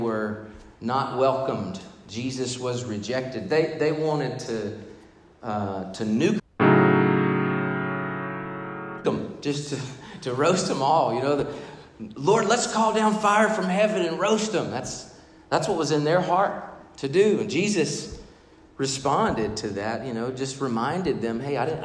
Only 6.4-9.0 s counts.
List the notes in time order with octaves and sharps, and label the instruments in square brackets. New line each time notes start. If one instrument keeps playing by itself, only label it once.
[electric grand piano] A2 C#3 F#3 D#4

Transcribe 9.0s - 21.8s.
them, just to, to roast them all. You know, the, Lord, let's call down fire from heaven and roast them. That's, that's what was in their heart to do. And Jesus responded to that, you know, just reminded them hey, I didn't,